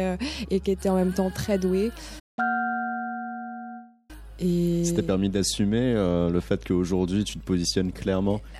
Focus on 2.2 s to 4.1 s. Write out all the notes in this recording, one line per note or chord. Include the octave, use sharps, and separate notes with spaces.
A#3 F#5 F6 G6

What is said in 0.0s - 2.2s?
euh, et qui étaient en même temps très doués